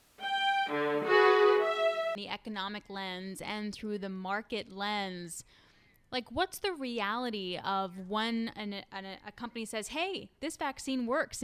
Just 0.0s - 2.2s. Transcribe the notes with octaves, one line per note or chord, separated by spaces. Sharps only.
G5
D3
F#4 G#4 B4
E5